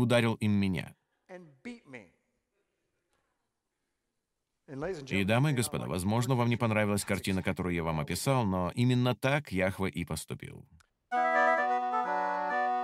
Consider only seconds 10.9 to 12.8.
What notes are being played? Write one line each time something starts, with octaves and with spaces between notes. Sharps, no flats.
B3 E4 F#5
E5
D5
E5
B3 F#4 D5
B4
F#4
A4
F#3 D4 F#4 B4
B3 F#4 D5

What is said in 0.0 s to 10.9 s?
ударил им меня. И, дамы и господа, возможно, вам не понравилась картина, которую я вам описал, но именно так Яхва и поступил.